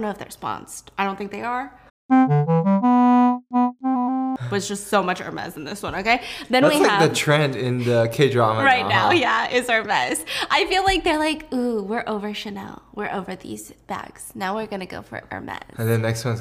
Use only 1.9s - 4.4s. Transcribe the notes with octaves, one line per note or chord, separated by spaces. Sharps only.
C4
D3
E3
G3
B3
B3
C4
B3
C4